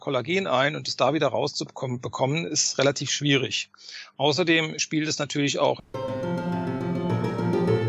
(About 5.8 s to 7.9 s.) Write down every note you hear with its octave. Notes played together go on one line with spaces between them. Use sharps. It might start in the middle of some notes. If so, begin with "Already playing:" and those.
C3 C5
C3
F3
F3
C3
C3
F3
F3
A#2 A#4
A#2 A#4
F3 A#4
F3 G4
A#2 A4